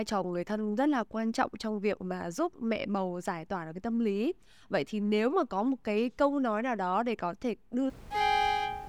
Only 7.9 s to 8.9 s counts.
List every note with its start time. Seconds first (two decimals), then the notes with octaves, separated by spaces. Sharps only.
8.12 G#4 G5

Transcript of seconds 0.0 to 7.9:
trò của người thân rất là quan trọng trong việc mà giúp mẹ bầu giải tỏa được cái tâm lý vậy thì nếu mà có một cái câu nói nào đó để có thể đưa